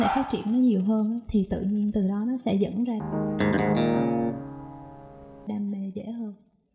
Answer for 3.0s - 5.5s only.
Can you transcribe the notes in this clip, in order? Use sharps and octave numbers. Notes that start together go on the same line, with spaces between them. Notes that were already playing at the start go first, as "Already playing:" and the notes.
Already playing: D#2 D#3 G#3 D#4
D#3 G#3 D#4
D#2 G#2
G2
G#2
D#3 G#3 D#4
A#2
C#3